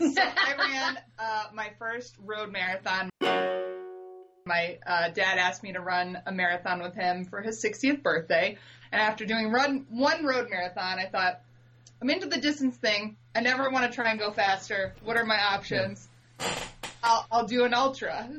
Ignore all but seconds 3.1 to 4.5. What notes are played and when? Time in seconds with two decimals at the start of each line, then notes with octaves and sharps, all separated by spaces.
3.22 F#4 A#4 C#5 F#5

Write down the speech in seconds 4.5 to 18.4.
My uh, dad asked me to run a marathon with him for his 60th birthday, and after doing run one road marathon, I thought I'm into the distance thing. I never want to try and go faster. What are my options? I'll, I'll do an ultra.